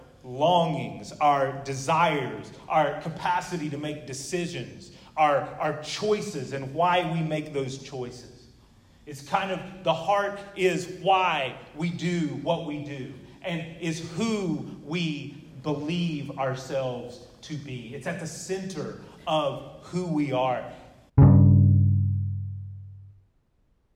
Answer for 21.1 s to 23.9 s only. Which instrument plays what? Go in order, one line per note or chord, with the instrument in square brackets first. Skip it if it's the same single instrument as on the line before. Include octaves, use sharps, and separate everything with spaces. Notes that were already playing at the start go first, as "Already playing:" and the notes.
[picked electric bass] G2 C#3